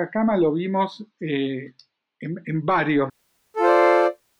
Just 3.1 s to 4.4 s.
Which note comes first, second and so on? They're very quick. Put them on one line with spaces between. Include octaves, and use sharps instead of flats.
A4 F4 C5 D5